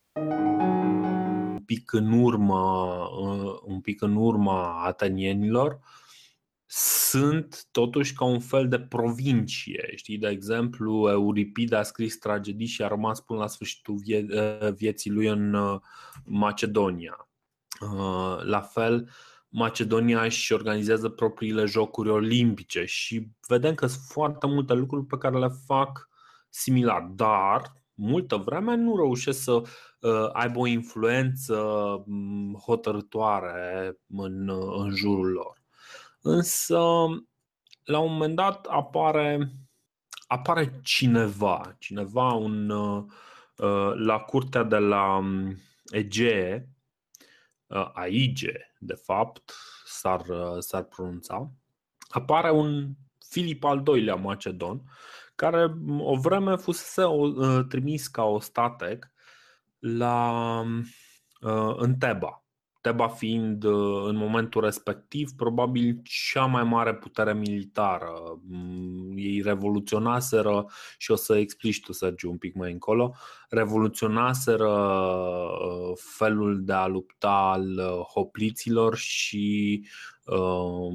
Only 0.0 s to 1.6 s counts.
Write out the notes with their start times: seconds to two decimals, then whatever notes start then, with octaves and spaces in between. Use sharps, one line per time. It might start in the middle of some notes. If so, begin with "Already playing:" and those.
0.16 D#3 D#5
0.31 F#5
0.38 G#2
0.46 F#5
0.60 F#3 G#5
0.82 G#2
1.04 F#3 F#5
1.25 G#2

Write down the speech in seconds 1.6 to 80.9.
pic în urma, uh, un pic în urma atenienilor, sunt totuși ca un fel de provincie. Știi, de exemplu, Euripide a scris tragedii și a rămas până la sfârșitul vie- uh, vieții lui în uh, Macedonia. La fel, Macedonia își organizează propriile jocuri olimpice și vedem că sunt foarte multe lucruri pe care le fac similar, dar multă vreme nu reușesc să uh, aibă o influență mm, hotărătoare în, în jurul lor. Însă, la un moment dat apare, apare cineva, cineva un, la curtea de la um, Egee, Aige, de fapt, s-ar, s-ar pronunța, apare un Filip al doilea Macedon, care o vreme fusese trimis ca ostatec la, în Teba. Teba fiind în momentul respectiv probabil cea mai mare putere militară. Ei revoluționaseră și o să explici tu, Sergiu, un pic mai încolo, revoluționaseră felul de a lupta al hopliților și